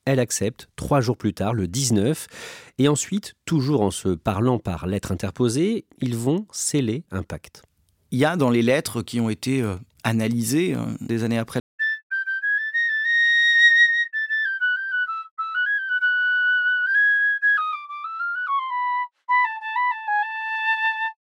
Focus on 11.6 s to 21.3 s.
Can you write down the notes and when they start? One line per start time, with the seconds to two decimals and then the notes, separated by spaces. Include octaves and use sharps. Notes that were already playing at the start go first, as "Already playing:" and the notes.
11.79 A6
12.11 G6
12.26 G6
12.42 G#6
12.57 A6
12.72 A#6
12.88 A6
13.04 A#6
14.13 A6
14.29 A6
14.45 G6
14.60 F#6
14.76 G6
14.91 F#6
15.07 E6
15.38 E6
15.54 F#6
15.65 G#6
15.78 G6
15.88 F#6
16.01 F#6
16.86 G6
16.94 G#6
17.41 G#6
17.57 D#6
17.72 D6
17.88 D6
18.04 E6
18.19 F6
18.35 F#6
18.46 C#6
18.58 C6
18.69 B5
19.28 B5
19.44 A5
19.60 A5
19.75 B5
19.91 A5
20.07 G#5
20.22 A5